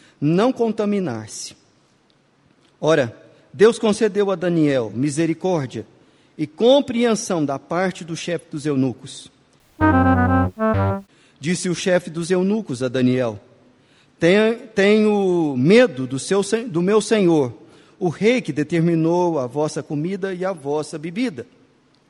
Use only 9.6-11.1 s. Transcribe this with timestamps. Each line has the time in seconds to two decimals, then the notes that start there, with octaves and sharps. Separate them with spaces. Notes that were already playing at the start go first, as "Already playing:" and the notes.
9.81 F#2 D#4
9.92 C4
10.04 C4
10.16 B3
10.27 C4
10.59 A3
10.74 G2 G3